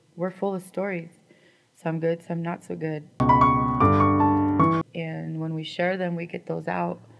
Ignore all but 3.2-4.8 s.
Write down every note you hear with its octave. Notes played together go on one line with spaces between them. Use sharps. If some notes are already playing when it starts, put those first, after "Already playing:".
Already playing: C#2 B2 C#6
B5
C#6
G2 D3 D6
C#6
A5
E3 C#6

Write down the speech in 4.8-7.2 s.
And when we share them, we get those out.